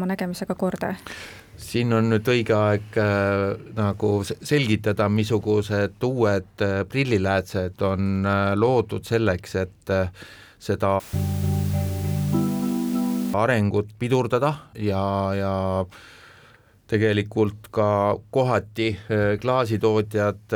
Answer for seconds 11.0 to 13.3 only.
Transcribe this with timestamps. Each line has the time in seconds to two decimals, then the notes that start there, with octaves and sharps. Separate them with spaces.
11.13 F#2 D3 G3
11.43 F#2 D3 G3
11.72 F#2 D3 G3
12.03 F#2 D3 G3
12.32 G3 B3 E4
12.62 G3 B3 E4
12.92 G3 B3 E4